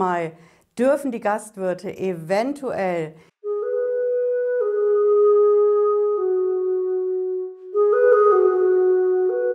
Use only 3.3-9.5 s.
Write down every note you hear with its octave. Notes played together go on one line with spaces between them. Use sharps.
G#4
B4
G#4
F#4
G#4
B4
G#4
F#4
F#4
B4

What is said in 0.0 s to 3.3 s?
Mai dürfen die Gastwirte eventuell